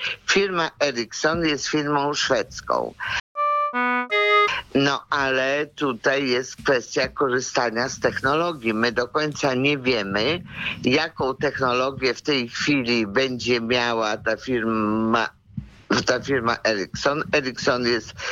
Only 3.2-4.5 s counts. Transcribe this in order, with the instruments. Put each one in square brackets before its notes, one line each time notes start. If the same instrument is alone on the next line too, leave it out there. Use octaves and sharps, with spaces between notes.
[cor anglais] D5
B3
[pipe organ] G#4 [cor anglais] D#5